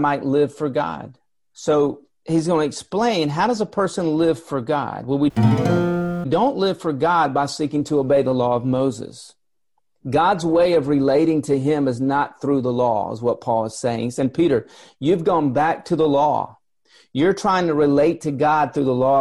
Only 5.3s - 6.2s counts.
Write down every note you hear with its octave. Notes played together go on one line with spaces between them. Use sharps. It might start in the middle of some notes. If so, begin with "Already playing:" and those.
A#2
C3
D3
E3
F3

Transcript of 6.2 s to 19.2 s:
don't live for God by seeking to obey the law of Moses. God's way of relating to him is not through the law, is what Paul is saying. Said, Peter, you've gone back to the law. You're trying to relate to God through the law